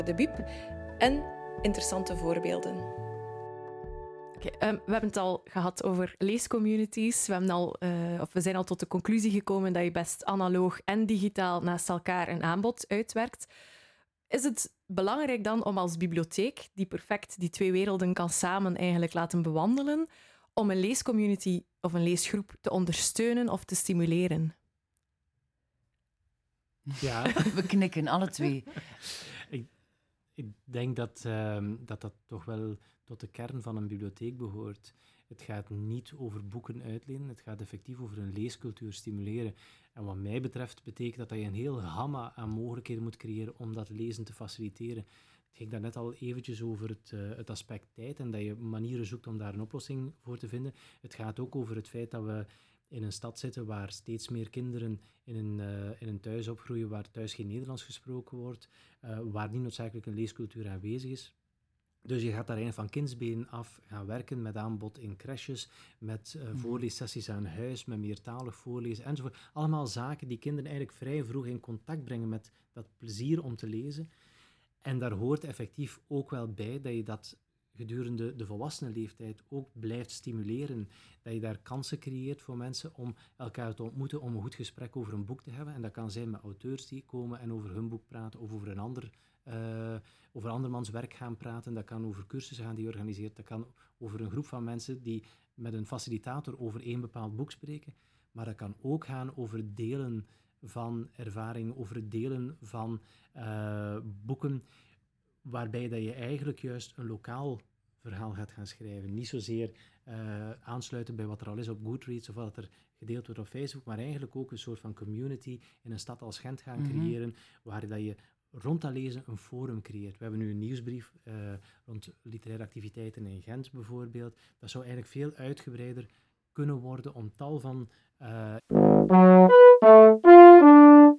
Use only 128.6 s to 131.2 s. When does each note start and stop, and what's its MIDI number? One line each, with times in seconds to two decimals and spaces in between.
128.71 129.01 32
129.10 129.43 54
129.48 129.71 71
129.83 130.10 57
130.25 130.57 65
130.61 131.06 62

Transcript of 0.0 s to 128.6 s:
de BIP en interessante voorbeelden. Um, we hebben het al gehad over leescommunities. We, hebben al, uh, of we zijn al tot de conclusie gekomen dat je best analoog en digitaal naast elkaar een aanbod uitwerkt. Is het belangrijk dan om als bibliotheek, die perfect die twee werelden kan samen eigenlijk laten bewandelen, om een leescommunity of een leesgroep te ondersteunen of te stimuleren? Ja. We knikken, alle twee. ik, ik denk dat, ehm, dat dat toch wel tot de kern van een bibliotheek behoort. Het gaat niet over boeken uitlenen, het gaat effectief over een leescultuur stimuleren. En wat mij betreft betekent dat dat je een heel gamma aan mogelijkheden moet creëren om dat lezen te faciliteren. Het ging daarnet al eventjes over het, uh, het aspect tijd en dat je manieren zoekt om daar een oplossing voor te vinden. Het gaat ook over het feit dat we in een stad zitten waar steeds meer kinderen in een, uh, in een thuis opgroeien waar thuis geen Nederlands gesproken wordt, uh, waar niet noodzakelijk een leescultuur aanwezig is. Dus je gaat daar eigenlijk van kindsbeen af gaan werken met aanbod in crèches, met uh, voorleessessies aan huis, met meertalig voorlezen enzovoort. Allemaal zaken die kinderen eigenlijk vrij vroeg in contact brengen met dat plezier om te lezen. En daar hoort effectief ook wel bij dat je dat gedurende de volwassene leeftijd ook blijft stimuleren. Dat je daar kansen creëert voor mensen om elkaar te ontmoeten, om een goed gesprek over een boek te hebben. En dat kan zijn met auteurs die komen en over hun boek praten of over een ander, uh, over andermans werk gaan praten. Dat kan over cursussen gaan die je organiseert. Dat kan over een groep van mensen die met een facilitator over één bepaald boek spreken. Maar dat kan ook gaan over delen van ervaring, over het delen van uh, boeken waarbij dat je eigenlijk juist een lokaal verhaal gaat gaan schrijven. Niet zozeer uh, aansluiten bij wat er al is op Goodreads of wat er gedeeld wordt op Facebook, maar eigenlijk ook een soort van community in een stad als Gent gaan mhm. creëren, waar dat je rond dat lezen een forum creëert. We hebben nu een nieuwsbrief uh, rond literaire activiteiten in Gent bijvoorbeeld. Dat zou eigenlijk veel uitgebreider kunnen worden om tal van uh,